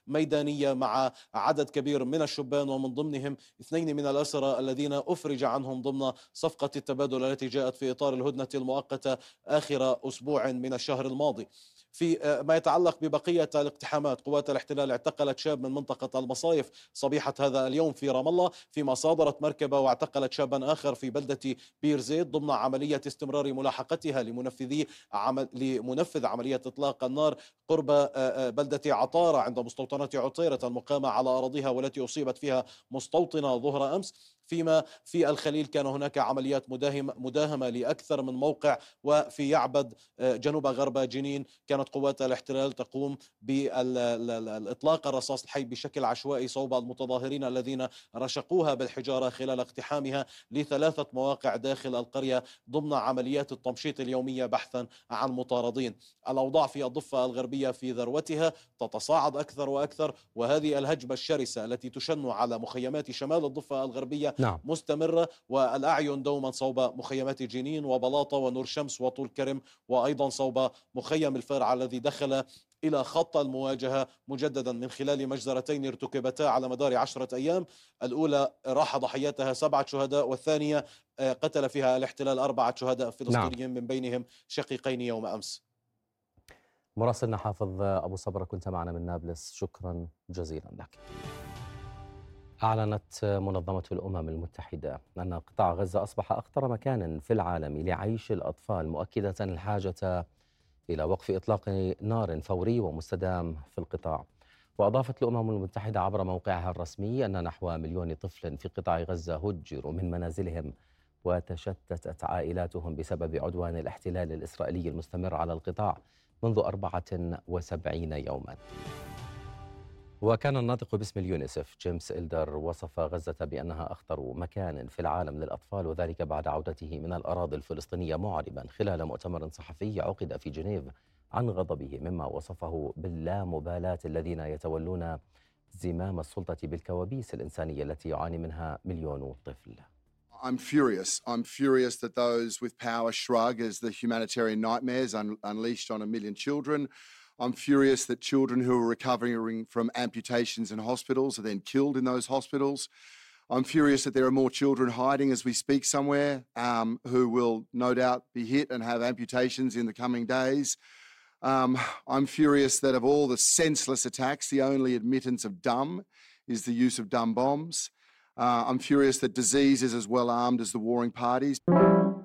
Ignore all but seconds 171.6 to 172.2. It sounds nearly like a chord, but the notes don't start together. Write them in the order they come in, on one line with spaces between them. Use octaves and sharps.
F3 C#4 E4 G3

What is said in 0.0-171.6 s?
ميدانية مع عدد كبير من الشبان ومن ضمنهم اثنين من الأسرى الذين أفرج عنهم ضمن صفقة التبادل التي جاءت في إطار الهدنة المؤقتة آخر أسبوع من الشهر الماضي. في آه، ما يتعلق ببقية الاقتحامات. قوات الاحتلال اعتقلت شاب من منطقة المصايف صبيحة هذا اليوم في رام الله فيما صادرت مركبة واعتقلت شابا آخر في بلدة بير زيد ضمن عملية استمرار ملاحقتها لمنفذي عمل لمنفذ عملية إطلاق النار قرب آه، آه، بلدة عطارة عند مستوطنة عطيرة المقامة على أراضيها والتي أصيبت فيها مستوطنة ظهر أمس. فيما في الخليل كان هناك عمليات مداهمة, مداهمة لأكثر من موقع وفي يعبد آه، جنوب غرب جنين كانت قوات الاحتلال تقوم بالإطلاق الرصاص الحي بشكل عشوائي صوب المتظاهرين الذين رشقوها بالحجارة خلال اقتحامها لثلاثة مواقع داخل القرية ضمن عمليات التمشيط اليومية بحثا عن مطاردين. الأوضاع في الضفة الغربية في ذروتها تتصاعد أكثر وأكثر وهذه الهجمة الشرسة التي تشن على مخيمات شمال الضفة الغربية نعم. مستمرة والأعين دوما صوب مخيمات جنين وبلاطة ونور شمس وطول كرم وأيضا صوب مخيم الفرع الذي دخل إلى خط المواجهة مجددا من خلال مجزرتين ارتكبتا على مدار عشرة أيام الأولى راح ضحياتها سبعة شهداء والثانية آه، قتل فيها الاحتلال أربعة شهداء فلسطينيين نعم. من بينهم شقيقين يوم أمس مراسلنا حافظ أبو صبرة كنت معنا من نابلس شكرا جزيلا لك أعلنت منظمة الأمم المتحدة أن قطاع غزة أصبح أخطر مكان في العالم لعيش الأطفال مؤكدة الحاجة إلى وقف إطلاق نار فوري ومستدام في القطاع. وأضافت الأمم المتحدة عبر موقعها الرسمي أن نحو مليون طفل في قطاع غزة هجروا من منازلهم وتشتتت عائلاتهم بسبب عدوان الاحتلال الإسرائيلي المستمر على القطاع منذ 74 يوما. وكان الناطق باسم اليونيسف جيمس إلدر وصف غزة بأنها أخطر مكان في العالم للأطفال وذلك بعد عودته من الأراضي الفلسطينية معربا خلال مؤتمر صحفي عقد في جنيف عن غضبه مما وصفه باللامبالاة الذين يتولون زمام السلطة بالكوابيس الإنسانية التي يعاني منها مليون طفل I'm furious. I'm furious that those with power shrug as the humanitarian nightmares un- unleashed on a million children. I'm furious that children who are recovering from amputations in hospitals are then killed in those hospitals. I'm furious that there are more children hiding as we speak somewhere um, who will no doubt be hit and have amputations in the coming days. Um, I'm furious that of all the senseless attacks, the only admittance of dumb is the use of dumb bombs. Uh, I'm furious that disease is as well armed as the warring parties,